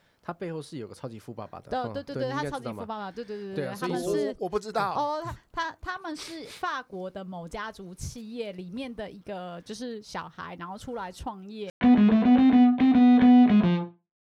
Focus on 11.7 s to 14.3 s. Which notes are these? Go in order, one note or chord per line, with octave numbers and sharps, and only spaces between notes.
B3
G#3
A3
B3
C4
B3
C4
B3
B3
G#3
F3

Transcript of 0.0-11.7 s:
他背后是有个超级富爸爸的，对对对对，他超级富爸爸，对对对对，他们是我不知道哦，他他他们是法国的某家族企业里面的一个就是小孩，然后出来创业。